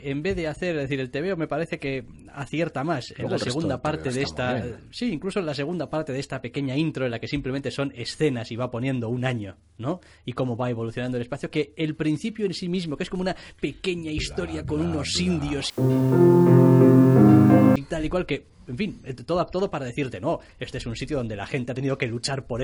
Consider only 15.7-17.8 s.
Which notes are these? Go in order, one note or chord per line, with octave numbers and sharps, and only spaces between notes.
C3
F3
C3
C3
G#2
C4